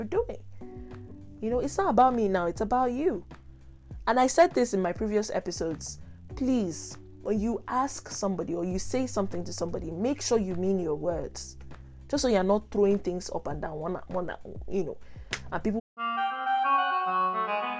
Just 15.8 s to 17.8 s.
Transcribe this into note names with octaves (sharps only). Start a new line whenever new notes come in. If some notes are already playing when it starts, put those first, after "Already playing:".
A#3
G5
C4
G5
C#4
F#5
F#4
F#3
A3
G#3
B3